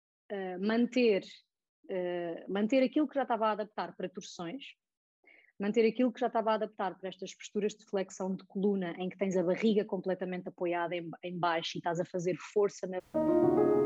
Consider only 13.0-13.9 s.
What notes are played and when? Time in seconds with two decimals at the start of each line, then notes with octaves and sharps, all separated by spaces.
13.14 D#2 D#4
13.28 F4
13.42 C#3 F#4
13.57 G#4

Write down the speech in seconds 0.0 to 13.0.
uh, manter, uh, manter aquilo que já estava a adaptar para torções, manter aquilo que já estava a adaptar para estas posturas de flexão de coluna, em que tens a barriga completamente apoiada em, em baixo e estás a fazer força na